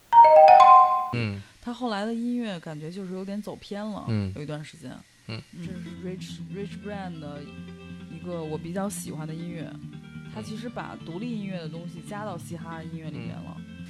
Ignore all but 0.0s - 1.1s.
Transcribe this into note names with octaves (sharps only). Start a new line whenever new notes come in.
A#5
D#5
G5
F#5
C6